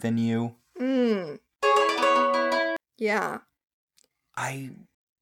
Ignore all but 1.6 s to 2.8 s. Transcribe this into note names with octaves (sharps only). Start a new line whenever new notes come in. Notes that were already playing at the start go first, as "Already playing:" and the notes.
G#4 C#5
E4 C#5
D5
B3 C#5
B3
E4
E4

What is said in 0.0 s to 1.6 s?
than you. Mm.